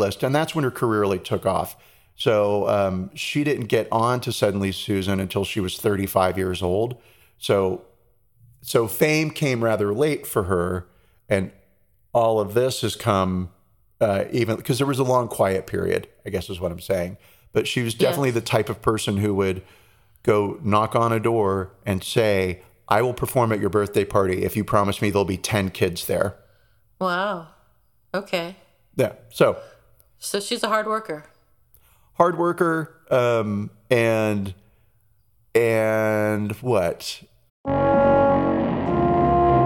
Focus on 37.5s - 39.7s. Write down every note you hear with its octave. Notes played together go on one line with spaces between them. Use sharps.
F#1 C#4
F#1
F#1
F2
C#2 F4
C#2
C3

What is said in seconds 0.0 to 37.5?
List, and that's when her career really took off. So um, she didn't get on to Suddenly Susan until she was 35 years old. So, so fame came rather late for her, and all of this has come uh, even because there was a long quiet period. I guess is what I'm saying. But she was definitely the type of person who would go knock on a door and say, I will perform at your birthday party if you promise me there'll be 10 kids there. Wow. Okay. Yeah. So So she's a hard worker. Hard worker, um, and, and what?